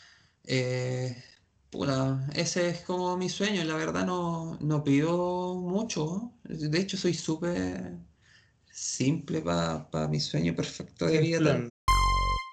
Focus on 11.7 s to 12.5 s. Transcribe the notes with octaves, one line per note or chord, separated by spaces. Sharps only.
F#1 C6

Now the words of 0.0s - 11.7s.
eh, puta, ese es como mi sueño. La verdad no, no pido mucho. De hecho, soy súper simple para mi sueño perfecto de vida, tal Simplón.